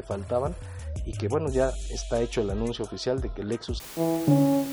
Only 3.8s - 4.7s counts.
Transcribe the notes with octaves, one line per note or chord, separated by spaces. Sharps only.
E3
D3 C#4